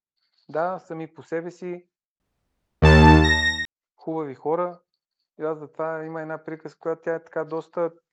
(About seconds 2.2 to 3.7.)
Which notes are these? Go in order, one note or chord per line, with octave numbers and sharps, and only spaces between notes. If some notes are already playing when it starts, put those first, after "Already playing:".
D#2 A5
A#6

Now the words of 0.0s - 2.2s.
да, сами по себе си